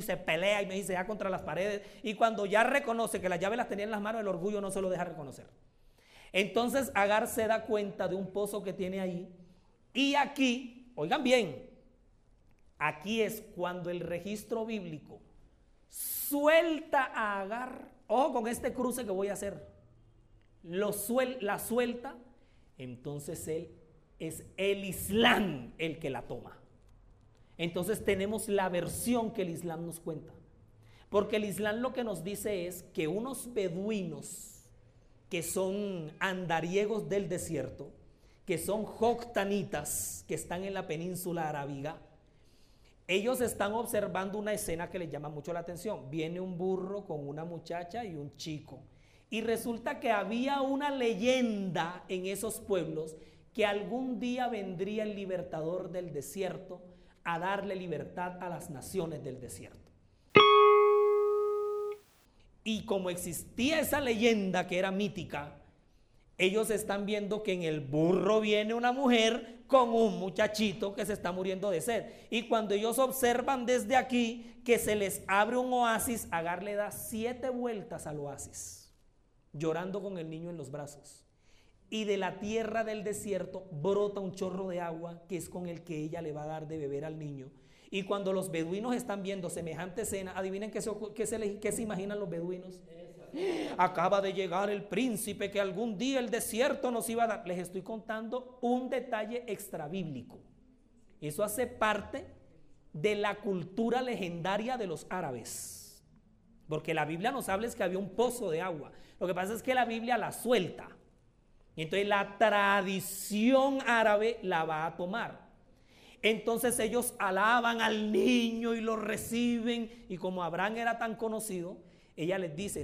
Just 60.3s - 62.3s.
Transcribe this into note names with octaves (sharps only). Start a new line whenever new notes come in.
G#4 C#6